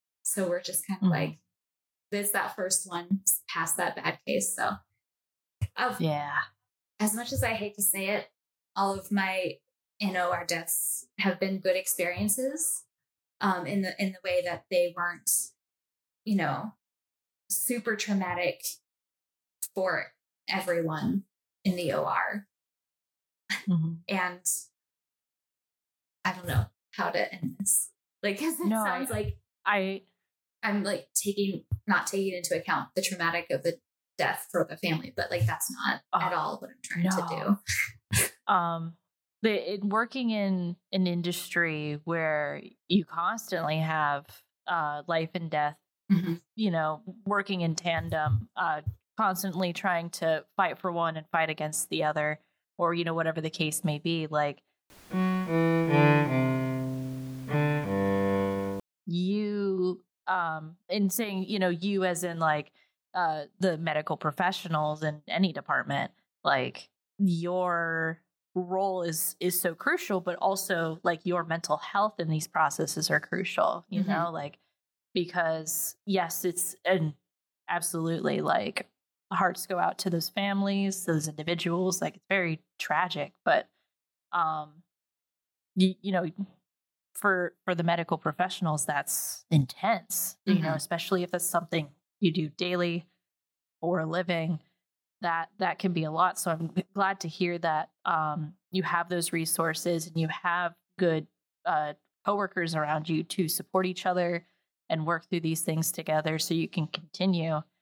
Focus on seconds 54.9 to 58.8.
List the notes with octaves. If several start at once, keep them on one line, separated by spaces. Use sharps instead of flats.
F#3
E3
D3
C3
D3
G2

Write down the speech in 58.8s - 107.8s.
you um in saying you know you as in like uh the medical professionals in any department like your role is is so crucial but also like your mental health in these processes are crucial you Mhm. know like because yes it's and absolutely like hearts go out to those families those individuals like it's very tragic but um you, you know for for the medical professionals that's intense you know Mhm. especially if that's something you do daily for a living that that can be a lot so i'm glad to hear that um you have those resources and you have good uh coworkers around you to support each other and work through these things together so you can continue